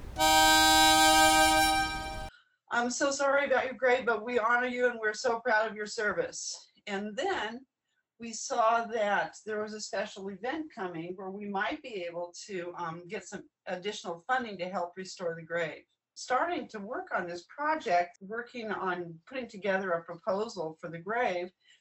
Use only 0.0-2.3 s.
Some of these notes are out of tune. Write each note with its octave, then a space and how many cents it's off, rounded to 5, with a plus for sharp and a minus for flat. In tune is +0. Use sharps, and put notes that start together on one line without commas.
D#4 +20 G5 +0